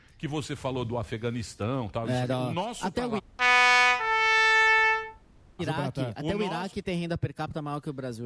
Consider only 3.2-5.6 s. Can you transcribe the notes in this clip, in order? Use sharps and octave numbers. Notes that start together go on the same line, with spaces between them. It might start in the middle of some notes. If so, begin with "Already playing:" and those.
B3
A4